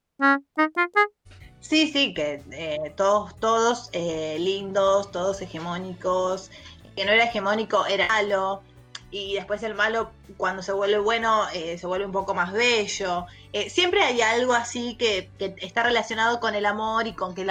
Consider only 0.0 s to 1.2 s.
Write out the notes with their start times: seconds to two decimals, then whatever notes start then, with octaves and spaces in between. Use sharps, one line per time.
0.22 C#4
0.58 D#4
0.77 F4
0.96 G#4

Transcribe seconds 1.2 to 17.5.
Sí, sí, que eh, todos, todos lindos, todos hegemónicos, que no era hegemónico era malo, y después el malo cuando se vuelve bueno eh, se vuelve un poco más bello. Eh, siempre hay algo así que, está relacionado con el amor y con que el